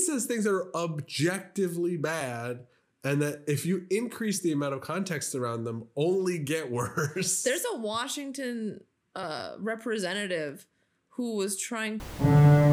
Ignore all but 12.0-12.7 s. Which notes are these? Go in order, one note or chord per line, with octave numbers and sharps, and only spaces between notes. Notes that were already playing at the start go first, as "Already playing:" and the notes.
D3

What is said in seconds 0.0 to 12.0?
says things that are objectively bad, and that if you increase the amount of context around them, only get worse. there's a Washington uh, representative who was trying